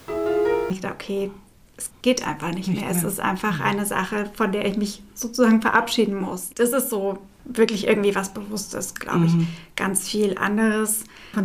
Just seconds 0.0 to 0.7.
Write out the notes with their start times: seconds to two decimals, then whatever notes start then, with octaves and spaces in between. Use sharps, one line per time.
0.08 E4 G#4
0.26 F4
0.35 G#4
0.45 A#4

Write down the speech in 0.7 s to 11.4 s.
ich gedacht, okay, es geht einfach nicht, nicht mehr. mehr. Es ist einfach eine Sache, von der ich mich sozusagen verabschieden muss. Das ist so wirklich irgendwie was Bewusstes, glaube ich. Mhm. Ganz viel anderes, von